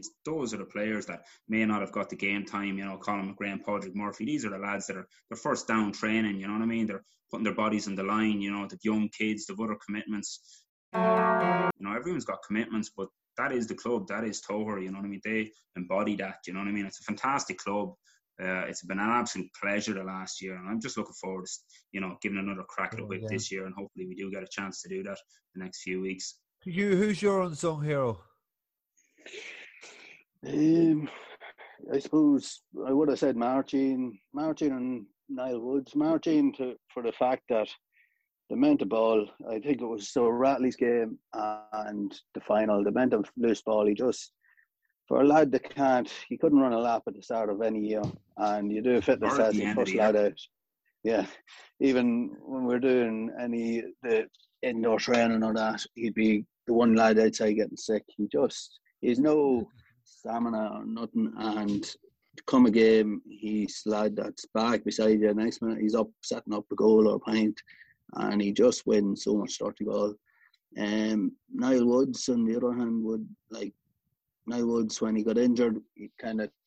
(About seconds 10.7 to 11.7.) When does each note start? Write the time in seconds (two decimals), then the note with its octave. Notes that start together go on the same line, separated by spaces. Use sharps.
10.93 F#3 A3
11.17 A#3
11.40 F3 F#3